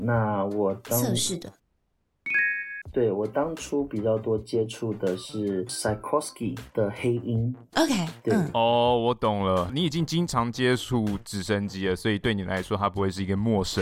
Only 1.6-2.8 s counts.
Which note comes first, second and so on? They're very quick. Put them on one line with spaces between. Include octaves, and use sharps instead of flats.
C#7 D#7 G#6 A#6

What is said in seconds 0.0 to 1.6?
那我当测试的。